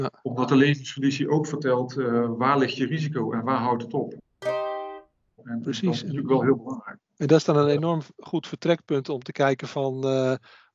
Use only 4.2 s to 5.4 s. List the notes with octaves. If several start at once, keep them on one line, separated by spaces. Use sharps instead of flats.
D#4 G4 C5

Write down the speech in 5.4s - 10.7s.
En Precies. Dat is natuurlijk wel heel belangrijk. En dat is dan een enorm goed vertrekpunt om te kijken van uh,